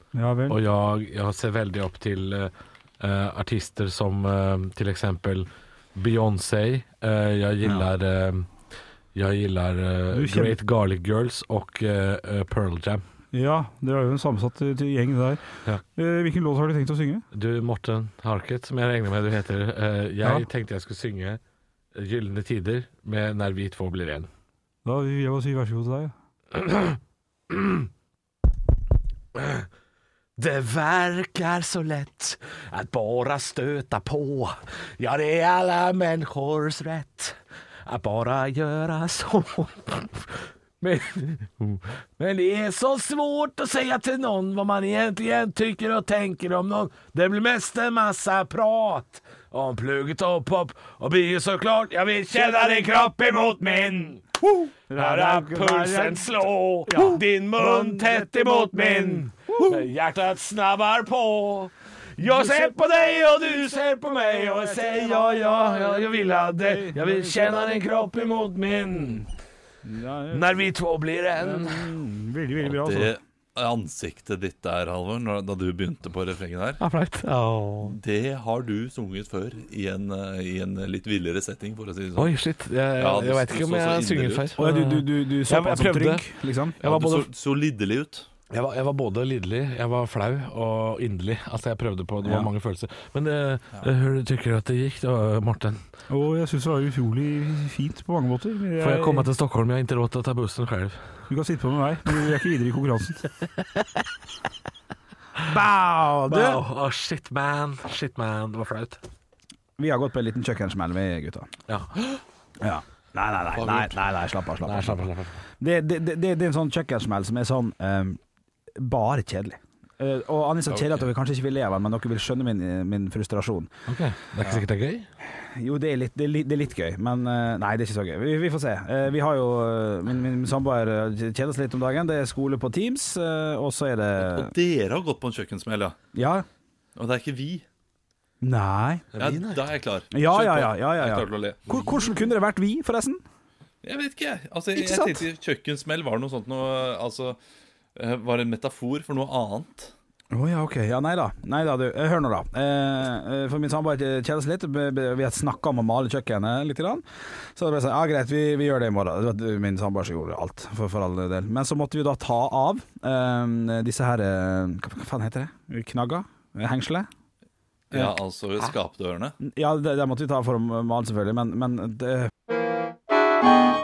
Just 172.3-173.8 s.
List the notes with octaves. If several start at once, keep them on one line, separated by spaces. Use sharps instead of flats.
E3 F3 A#3
D4 E4 F#4 G#4 E5
D2 A2 B3 G#4 D#5 G5 G#5 C#6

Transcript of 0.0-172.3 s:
Ja vel. Og jeg, jeg ser veldig opp til eh, eh, artister som eh, til eksempel Beyoncé. Eh, jeg gillar, eh, jeg liker eh, Du kjenner- Great Garlic Girls og eh, Pearl Jam. Ja, det er jo en sammensatt eh, gjeng der. Ja. Eh, hvilken låt har du tenkt å synge? Du, Morten Harket, som jeg regner med du heter. eh, jeg Ja. tenkte jeg skulle synge Gylne tider med Når vi to blir én. Da vil jeg bare si vær så god til deg. Det verkar så lätt att bara stöta på Ja, det är alla människors rätt att bara göra så men, men det är så svårt att säga till någon vad man egentligen tycker och tänker om någon. Det blir mest en massa prat om plugget och pop och bio såklart Jag vill känna din kropp emot min. Höra pulsen slå Din mun tätt emot min. Hjärtat snabbar på. Jag ser på dig och du ser på mig och jag säger ja, ja, ja, jag vill ha det Jag vill känna din kropp emot min Ja, ja. Vi to blir en veldig, veldig bra. Altså. Det ansiktet ditt der, Halvor, da du begynte på refrenget der, Ja, flaut. Ja. det har du sunget før i en, eh, i en litt villere setting, for å si det sånn. Oi, shit. Jeg, Ja, jeg vet ikke om jeg har sunget før. Ja, du, du, du, du så Jeg- på jeg som prøvde. trygg, liksom? Jeg var, du både, så, så lidderlig ut. Jeg, var, jeg var både lidderlig, jeg var flau og inderlig. Altså, jeg prøvde på Det var Ja. mange følelser. Men eh, hur tykker du at det gikk, da, Morten? Og jeg syns det var utrolig fint på mange måter. Jeg, Får jeg komme til Stockholm? Jeg har ikke råd til å ta bussen selv. Du kan sitte på med meg, men du er ikke videre i konkurransen. Bow, du! Bow. Oh, shit, man. Shit, man. Det var flaut. Vi har gått på en liten kjøkkensmell, vi gutta. Ja. Ja. Nei, nei, nei, nei, nei, nei slapp av. Slapp Nei, av. slapp av. slapp av. Det, det, det, det er en sånn kjøkkensmell som er sånn ehm, bare kjedelig. Eh, og han er så kjedelig at dere kanskje ikke vil le av den, men dere vil skjønne min, min frustrasjon. Ok, Det er ikke sikkert det er gøy? Jo, det er litt, det er litt, det er litt gøy, men eh, nei, det er ikke så gøy. Vi, vi får se. Eh, vi har jo Min, min samboer kjeder seg litt om dagen. Det er skole på Teams, og så er det Og dere har gått på en kjøkkensmell, ja. Ja. Og det er ikke vi. Nei. Ja, da er jeg klar. Ja, ja, ja, ja, ja. Hvor, hvordan kunne det vært vi, forresten? Jeg vet ikke. Altså, jeg, Ikke jeg tenkte kjøkkensmell var noe sånt noe Altså Var en metafor for noe annet. Å ja, ok. Ja, nei da. Nei da, du. Eh, Hør nå, da. Eh, eh, for min samboer kjeder seg litt. Vi har snakka om å male kjøkkenet litt. Grann. Så det ble sånn, ja greit, vi, vi gjør det i morgen. Min samboer som gjorde alt, for, for all del. Men så måtte vi da ta av eh, disse her eh, Hva, hva faen heter det? Knagger? Hengsler? Ja, altså skapdørene. Ja, det, det måtte vi ta for å male, selvfølgelig, men, men det,